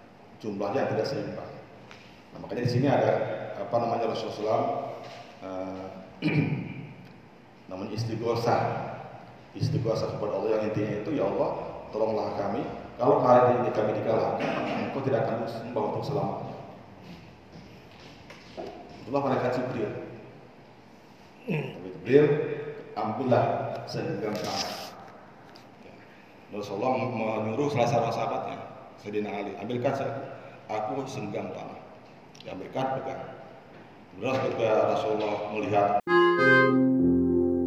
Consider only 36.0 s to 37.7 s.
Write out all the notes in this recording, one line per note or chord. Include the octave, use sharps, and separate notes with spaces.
F3 F4 G#4
C3 G#4 C5
C4
F2
F3